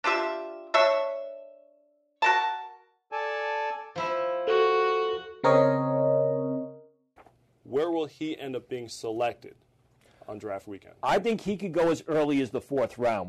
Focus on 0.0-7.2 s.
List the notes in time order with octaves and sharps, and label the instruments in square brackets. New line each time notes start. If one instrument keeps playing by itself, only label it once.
[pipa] D4 F4 G4 E5
D4 C#5 E5
F#4 A#4 A5
[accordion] A4 D5 G#5 A5
[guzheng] F3 E4 E5
[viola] F#4 [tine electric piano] A4
[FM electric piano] C#3 C4 A#4 C#5 D#5